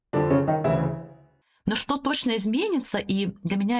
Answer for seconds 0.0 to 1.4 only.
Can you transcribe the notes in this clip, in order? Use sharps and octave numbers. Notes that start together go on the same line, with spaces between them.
F2 D3 F3 D4
C#3 C#4
D#3 D#4
D2 C#3 E3 E4